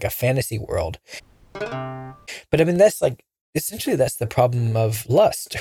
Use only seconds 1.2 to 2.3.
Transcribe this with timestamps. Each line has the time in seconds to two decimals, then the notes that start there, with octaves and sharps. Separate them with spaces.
1.55 G3
1.60 G#3
1.66 A#3
1.71 C3